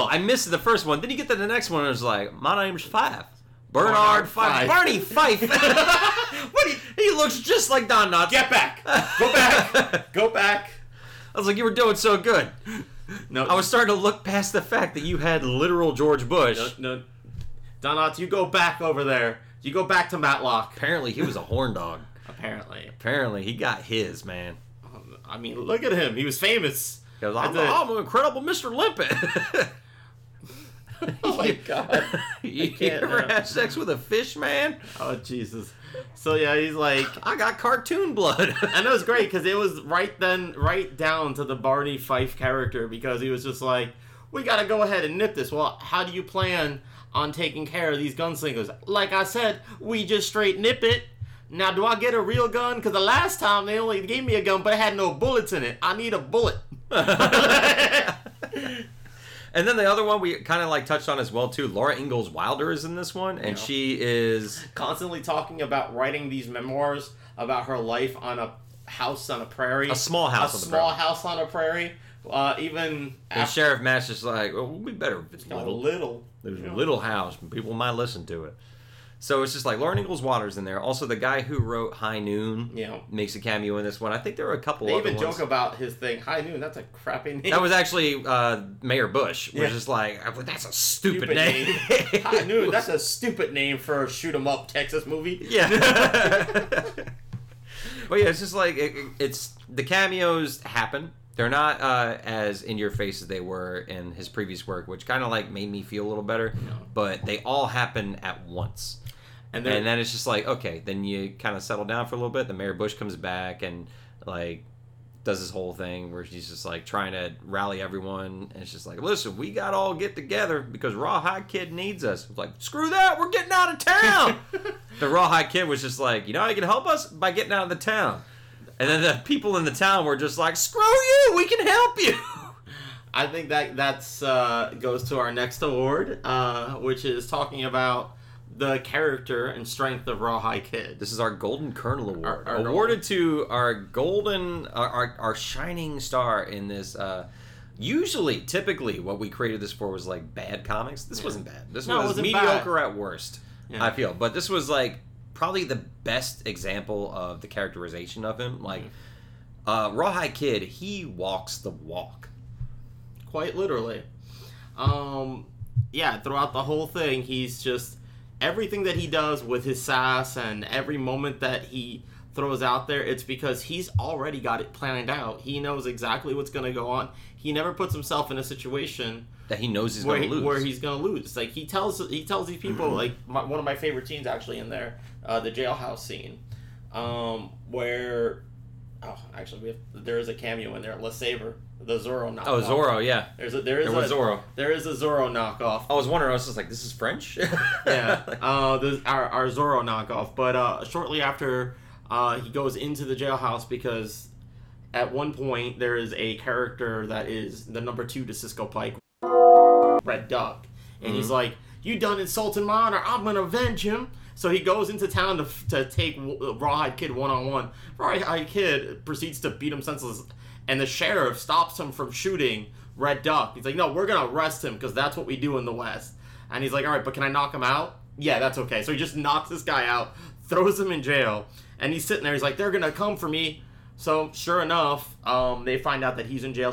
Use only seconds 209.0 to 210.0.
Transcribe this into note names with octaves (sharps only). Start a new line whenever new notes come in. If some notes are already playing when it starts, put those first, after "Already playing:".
B3 F4 G#4
D4 D#4
D3 D4 D5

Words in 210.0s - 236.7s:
Red Duck, and he's like, "You done insulting my honor? I'm gonna avenge him." So he goes into town to, to take Rawhide Kid one on one. Rawhide Kid proceeds to beat him senseless, and the sheriff stops him from shooting Red Duck. He's like, "No, we're gonna arrest him because that's what we do in the West." And he's like, "All right, but can I knock him out?" Yeah, that's okay. So he just knocks this guy out, throws him in jail, and he's sitting there. He's like, "They're gonna come for me." So sure enough, um, they find out that he's in jail.